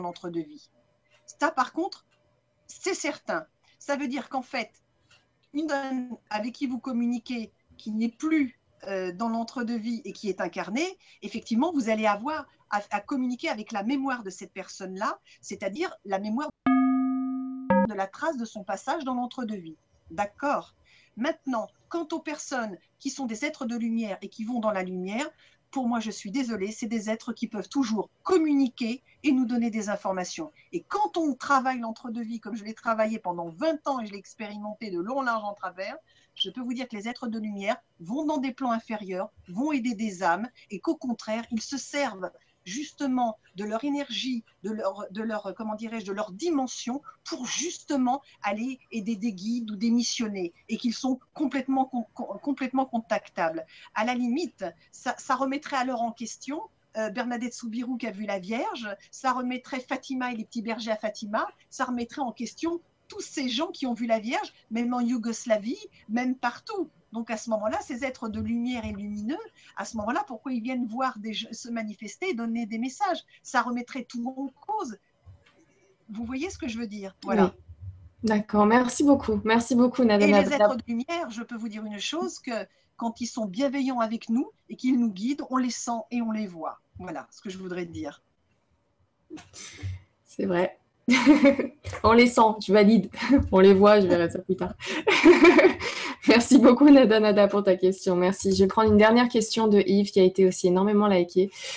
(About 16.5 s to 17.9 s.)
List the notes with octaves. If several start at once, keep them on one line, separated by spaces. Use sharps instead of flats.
C4
G3